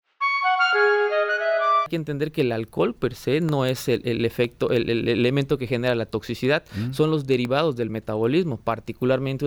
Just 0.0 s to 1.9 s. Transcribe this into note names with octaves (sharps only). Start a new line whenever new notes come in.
C#6
F#5
F6
G#4
D#5
F#6
E5
D6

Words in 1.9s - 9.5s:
que entender que el alcohol per se no es el, efecto, el, elemento que genera la toxicidad, mm. son los derivados del metabolismo, particularmente